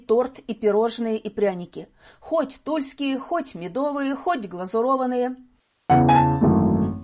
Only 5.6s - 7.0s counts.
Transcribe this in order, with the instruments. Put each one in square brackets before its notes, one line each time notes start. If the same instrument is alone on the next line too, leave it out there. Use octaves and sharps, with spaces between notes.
[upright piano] E2 C#3 E3 F#5
G#5
A5
G#1 F#2 E3 A3